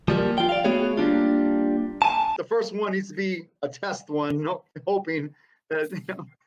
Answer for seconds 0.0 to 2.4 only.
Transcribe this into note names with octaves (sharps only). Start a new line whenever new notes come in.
F3 G3 A#3
F4 G5
D5 F5
A3 B3 F#4 G#4 C#5
G3 A#3 D4 F4
G#5 A5